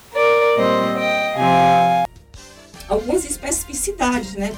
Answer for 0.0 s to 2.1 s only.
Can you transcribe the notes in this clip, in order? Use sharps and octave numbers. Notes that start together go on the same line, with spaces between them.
A#4 D5
A#2 G3 C4 C5 D#5
D#5 G5
C3 F3 C4 F5 G#5